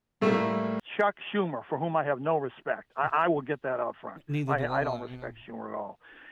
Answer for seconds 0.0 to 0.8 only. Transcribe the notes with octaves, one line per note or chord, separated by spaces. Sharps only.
A2 G3 A3 A#3 E4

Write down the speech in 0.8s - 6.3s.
Chuck Schumer, for whom I have no respect. I, I will get that out front. Neither do I, I I, don't you respect Schumer at all.